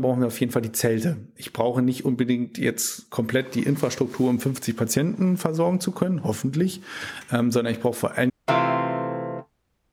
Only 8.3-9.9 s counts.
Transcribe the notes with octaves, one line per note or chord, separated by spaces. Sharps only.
C3 E3 A3 C4 F4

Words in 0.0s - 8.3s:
brauchen wir auf jeden Fall die Zelte. Ich brauche nicht unbedingt jetzt komplett die Infrastruktur, um 50 Patienten versorgen zu können, hoffentlich, ähm, sondern ich brauche vor allen